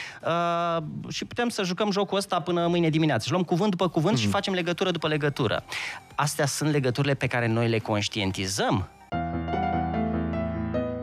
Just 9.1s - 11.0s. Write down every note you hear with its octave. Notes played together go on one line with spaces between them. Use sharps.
E2 F5
E2
F5
G3 F#5
F5
E2 F#5
A3 F5
E2
A2 E5
A2
B3 D#5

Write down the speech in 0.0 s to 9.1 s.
Uh, și putem să jucăm jocul ăsta până mâine dimineață. Și luăm cuvânt după cuvânt mm. și facem legătură după legătură. Astea sunt legăturile pe care noi le conștientizăm